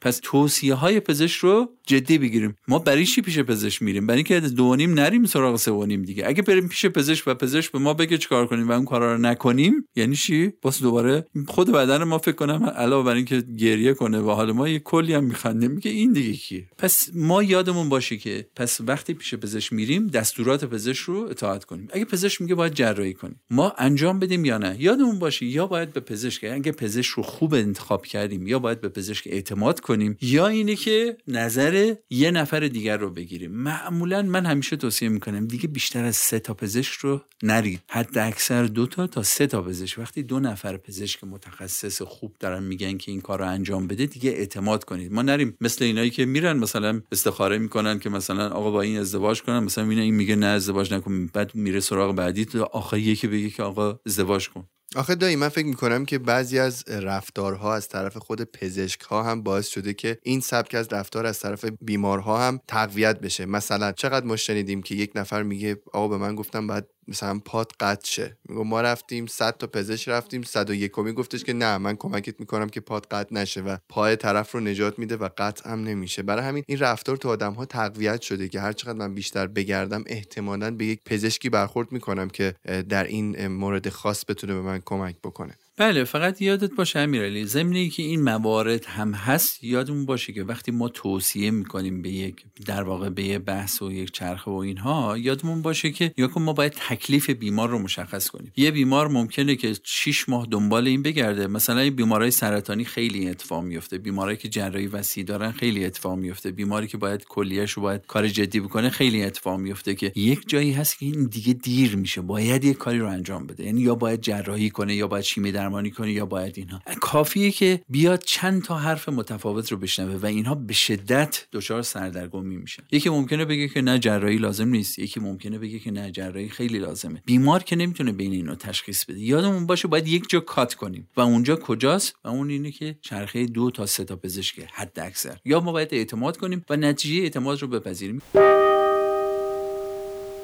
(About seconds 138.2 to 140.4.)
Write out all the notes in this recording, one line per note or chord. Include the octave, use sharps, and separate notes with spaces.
G4 D#5